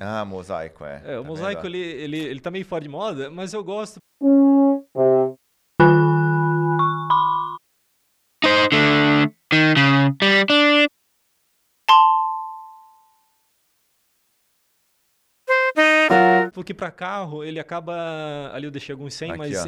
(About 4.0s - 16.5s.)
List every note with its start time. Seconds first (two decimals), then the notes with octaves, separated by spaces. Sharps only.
4.22 C#4
4.95 C3
5.80 D#3 F4 G#5 B5 F#6
6.79 C#6
7.10 B5 C6 D6
8.44 D#4 C5
8.72 D3 A3
9.52 D#3
9.77 C#3
10.22 G3
10.50 D4
11.89 A5 C6
15.48 C5
15.76 D#4
16.10 F#3 F4 F#4 A#4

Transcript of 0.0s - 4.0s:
Ah, mosaico, é. É, o Tá mosaico ele, ele, ele tá meio fora de moda, mas eu gosto